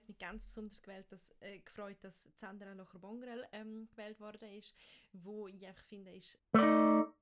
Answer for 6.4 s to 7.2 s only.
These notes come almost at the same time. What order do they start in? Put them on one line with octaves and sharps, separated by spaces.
A3 D5 D#4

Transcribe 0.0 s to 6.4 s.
hat es mich ganz besonders gewählt, dass, äh, gefreut, dass Sandra Locher-Bongrel ähm, gewählt worden ist, wo ich einfach finde, ist